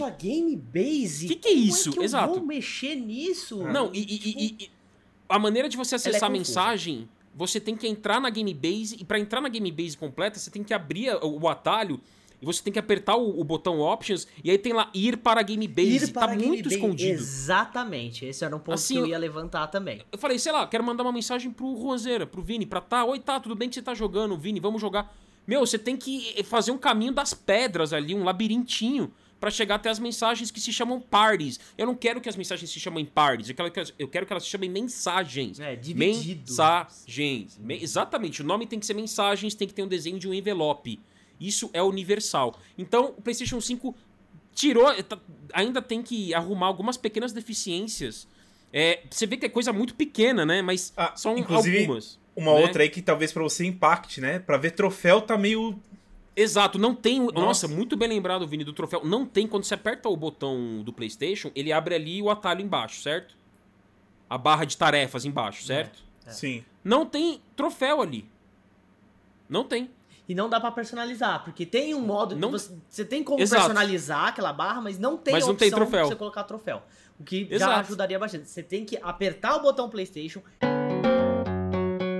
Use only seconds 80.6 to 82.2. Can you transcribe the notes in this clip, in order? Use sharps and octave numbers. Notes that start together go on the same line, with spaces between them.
D3 B3 C#4
F#3
A#3 C4
F#2
F#2
F#3
F#3